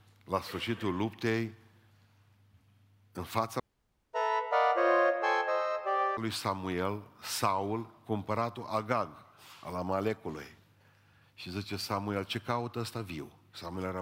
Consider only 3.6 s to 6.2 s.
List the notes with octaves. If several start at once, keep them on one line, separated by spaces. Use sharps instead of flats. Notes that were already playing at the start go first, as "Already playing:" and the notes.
A4 B4 E5 A#5 B5
A#4 D5 D#5 F5 F#5 B5
F4 C5 C#5 D#5
A4 G5 G#5 C6 C#6 E6
C5 D#5 E6
G4 D5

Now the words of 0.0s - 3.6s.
la sfârșitul luptei în fața